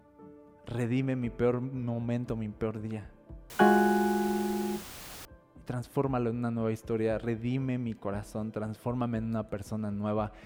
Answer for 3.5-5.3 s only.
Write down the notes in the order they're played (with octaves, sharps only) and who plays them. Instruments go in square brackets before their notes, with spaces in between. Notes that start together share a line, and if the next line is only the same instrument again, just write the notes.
[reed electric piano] G#3 F4 F#4 G#5 F#6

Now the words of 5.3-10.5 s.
Transfórmalo en una nueva historia, redime mi corazón, transfórmame en una persona nueva.